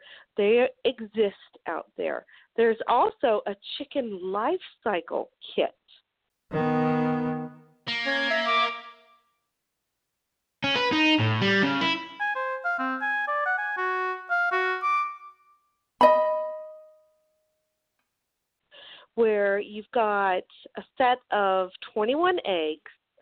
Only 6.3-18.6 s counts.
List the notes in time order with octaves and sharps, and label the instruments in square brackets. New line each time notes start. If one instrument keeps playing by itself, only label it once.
[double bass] D#3 B3
[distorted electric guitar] A#3
[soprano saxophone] C#4 [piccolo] G#6
[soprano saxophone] E5
[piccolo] D6
[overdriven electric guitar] C#4
B4
D#4
A2
G3
C#3
E4
[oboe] G#5
C5
F5
C4
G#5
D5
F#5
G#5
F#4
F5
F#4
D6
[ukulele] D#5 B5